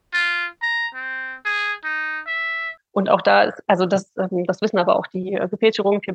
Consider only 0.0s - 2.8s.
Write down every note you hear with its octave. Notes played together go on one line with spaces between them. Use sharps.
F4
A#5
C4
G#4
D#4
E5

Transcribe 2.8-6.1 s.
Und auch da ist, also das, ähm, das wissen aber auch die äh, Gefäßchirurgen viel